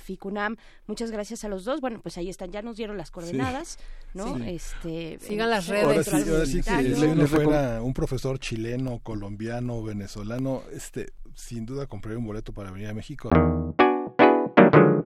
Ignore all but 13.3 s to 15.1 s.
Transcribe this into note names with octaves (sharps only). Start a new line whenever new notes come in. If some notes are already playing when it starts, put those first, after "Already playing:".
E2 D#3
B3 D4 F#4 D5 G#5
B3 D4 E4 F#4 G#4 B4
D#3 F#3 G3 A#3 D4 E4
D3 D#3 F3 F#3 G#3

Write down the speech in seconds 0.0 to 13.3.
FICUNAM. Muchas gracias a los dos. Bueno, pues ahí están, ya nos dieron las coordenadas, ¿no? Sí. Este Sigan las en- redes. Ahora sí, ahora sí que Universitario. si uno fuera un profesor chileno, colombiano, venezolano, este, sin duda compraría un boleto para venir a México